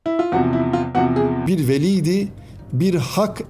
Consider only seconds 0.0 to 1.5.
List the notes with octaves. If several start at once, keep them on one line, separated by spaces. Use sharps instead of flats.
E4
F4
E2 C3 F3 F#4
E4
F4
E2 C3 F3 F#4
G#4